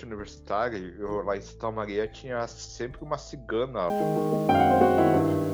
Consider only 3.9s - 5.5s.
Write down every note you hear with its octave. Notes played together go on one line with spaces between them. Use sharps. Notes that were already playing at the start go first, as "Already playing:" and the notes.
Already playing: G#3 G5
D#3
D#3
G#3
F#2 G5
F5
F#5
C4
C5
G#3 F#4
D#3 E4
G2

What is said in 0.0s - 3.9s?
universitário, eu, lá em Santa Maria, tinha sempre uma cigana,